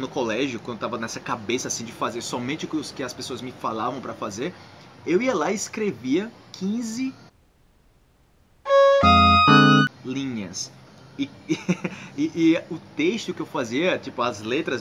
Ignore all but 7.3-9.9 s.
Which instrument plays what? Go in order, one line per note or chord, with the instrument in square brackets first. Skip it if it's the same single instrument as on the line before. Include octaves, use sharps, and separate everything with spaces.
[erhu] C#5
[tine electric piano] F2 G#3 [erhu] F5 [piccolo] D#6
[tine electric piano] D3 G#3 C4 [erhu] F#6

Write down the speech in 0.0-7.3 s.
no colégio, quando eu estava nessa cabeça assim de fazer somente o que, as pessoas me falavam para fazer, eu ia lá e escrevia 15